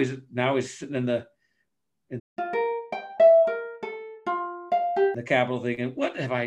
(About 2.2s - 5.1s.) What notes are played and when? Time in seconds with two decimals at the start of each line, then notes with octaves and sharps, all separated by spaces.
2.38 F4
2.53 A#4
2.92 G5
3.20 E5
3.47 A#4
3.83 A4
4.26 F4
4.72 F5
4.96 G4